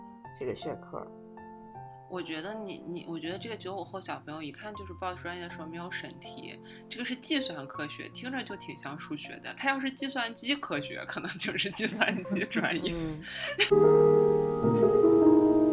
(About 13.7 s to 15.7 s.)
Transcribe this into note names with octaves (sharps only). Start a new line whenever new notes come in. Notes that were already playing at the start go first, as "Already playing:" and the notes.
Already playing: D#3 G3 A#3 G4 G#4
A#4
A#2 A#3 A#4
G#4
E4
D#4
E4